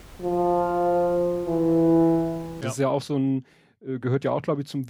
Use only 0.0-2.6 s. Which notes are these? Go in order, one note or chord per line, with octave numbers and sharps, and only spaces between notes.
F3
E3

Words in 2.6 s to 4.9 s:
Ja. Das ist ja auch so ein, äh, gehört ja auch, glaube ich, zum